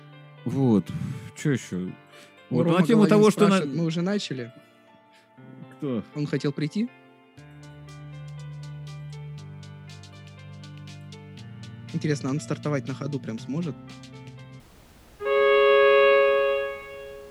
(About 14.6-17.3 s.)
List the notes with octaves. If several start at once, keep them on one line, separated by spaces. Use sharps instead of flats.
G#4 C#5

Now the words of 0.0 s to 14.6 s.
Вот. Что еще? Ну, Вот, Рома на тему того, что... на- Мы уже начали. Кто? Он хотел прийти? Интересно, он стартовать на ходу прям сможет?